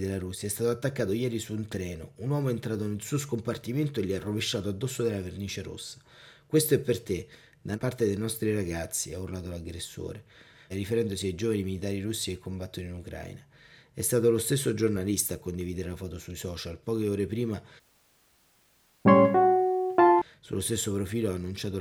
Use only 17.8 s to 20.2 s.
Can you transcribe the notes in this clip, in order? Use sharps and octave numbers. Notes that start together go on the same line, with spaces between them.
A2 G3 C#4 C#5 C6
F#4
F4 A5 C6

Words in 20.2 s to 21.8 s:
sullo stesso profilo, ha annunciato